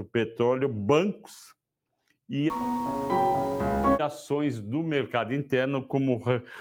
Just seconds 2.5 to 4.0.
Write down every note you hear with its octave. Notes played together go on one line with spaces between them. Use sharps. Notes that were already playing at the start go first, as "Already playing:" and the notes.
Already playing: B3 A#5 C#6
B3
C#3
F#3 G5 B5
C#3
C#2
C#4 C#6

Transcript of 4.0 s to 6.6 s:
ações do mercado interno como